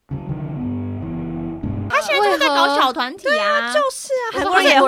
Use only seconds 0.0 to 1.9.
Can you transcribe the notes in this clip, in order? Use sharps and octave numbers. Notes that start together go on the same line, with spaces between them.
C#3 F#3
C2 D3 D#3 F3
G2 B3
F#1 E3 B3
G2 B2 G#3 D4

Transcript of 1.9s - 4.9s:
他现在就是在搞小团体啊，就是啊，韩国人